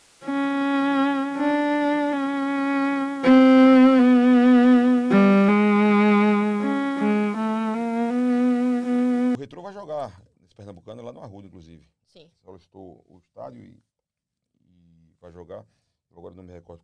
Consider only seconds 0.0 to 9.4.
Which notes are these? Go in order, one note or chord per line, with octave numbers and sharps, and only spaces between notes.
C#4
D4
C#4
C4
B3
G3
G#3
C#4
G#3
A3
A#3
B3
B3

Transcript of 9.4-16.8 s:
Retro vai jogar nesse Pernambucano lá no Arruda, inclusive. Sim. Solicitou o estádio e, e vai jogar. Agora não me recordo